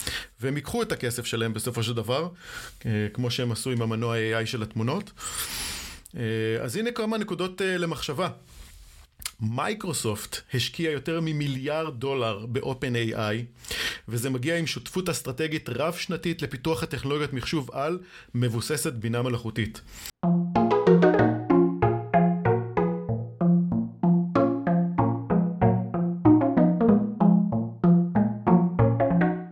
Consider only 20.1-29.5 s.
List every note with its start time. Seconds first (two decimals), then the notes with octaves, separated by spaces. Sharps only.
20.23 F3
20.55 A#2 F4 G#4
20.71 G#4 B4
20.87 F3 F#4 A#4
21.02 D#4 F#4
21.14 G#4
21.19 A#2 D#4 F#4
21.50 F3 C#4 F4
21.82 A#2 F4 G#4
22.14 F3 F4 G#4
22.45 A#2 F#4 A#4
22.77 F3 G#4 B4
23.09 A#2
23.41 F3
23.72 A#2
24.03 F3
24.35 A#2 C#4 F4
24.67 F3
24.98 A#2 A#3 C#4
25.30 F3 G#3 B3
25.61 A#2 F#3 A#3
25.94 F3
26.25 A#2 D#4 F#4
26.41 C#4 F4
26.57 F3 B3 D#4
26.81 A#3
26.88 A#2 G#3 B3
27.20 F3 G#3
27.52 A#2
27.84 F3
28.15 A#2 G#3
28.47 F3 F#3 A#3
28.79 A#2 A#3 C#4
29.00 C#4 F4
29.11 F3
29.21 D#4 F#4